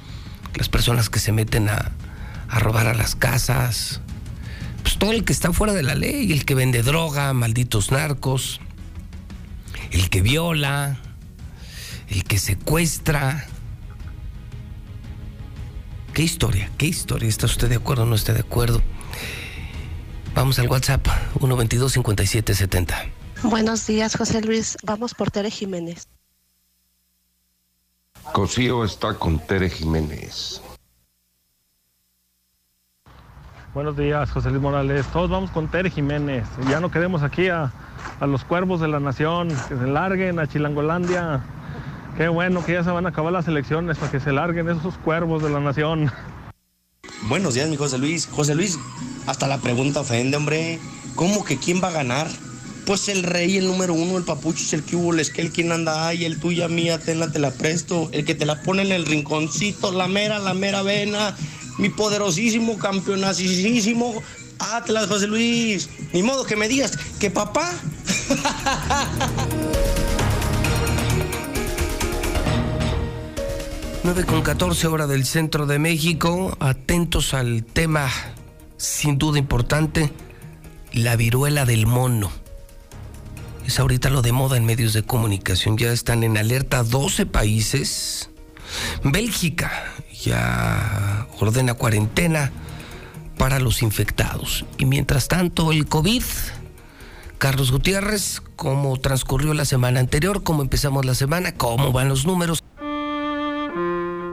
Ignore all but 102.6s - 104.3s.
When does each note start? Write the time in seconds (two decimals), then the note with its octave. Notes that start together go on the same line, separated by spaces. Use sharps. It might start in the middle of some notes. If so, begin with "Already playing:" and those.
102.80 D4
103.72 F3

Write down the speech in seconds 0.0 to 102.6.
las personas que se meten a, a robar a las casas, pues todo el que está fuera de la ley, el que vende droga, malditos narcos, el que viola, el que secuestra. ¿Qué historia? ¿Qué historia? ¿Está usted de acuerdo o no está de acuerdo? Vamos al WhatsApp 122 5770. Buenos días, José Luis. Vamos por Tere Jiménez. Cosío está con Tere Jiménez. Buenos días, José Luis Morales. Todos vamos con Tere Jiménez. Ya no queremos aquí a, a los cuervos de la nación. Que se larguen a Chilangolandia. Qué bueno que ya se van a acabar las elecciones para que se larguen esos cuervos de la nación. Buenos días, mi José Luis. José Luis, hasta la pregunta ofende, hombre. ¿Cómo que quién va a ganar? Pues el rey, el número uno, el papucho, el que hubo, el que el quien anda ahí, el tuya mía, tenla, te la presto. El que te la pone en el rinconcito, la mera, la mera vena. Mi poderosísimo, campeonasísimo Atlas, José Luis. Ni modo que me digas que papá. 9 con 14 hora del centro de México, atentos al tema sin duda importante, la viruela del mono. Es ahorita lo de moda en medios de comunicación, ya están en alerta 12 países. Bélgica ya ordena cuarentena para los infectados. Y mientras tanto, el COVID. Carlos Gutiérrez, ¿cómo transcurrió la semana anterior? ¿Cómo empezamos la semana? ¿Cómo van los números?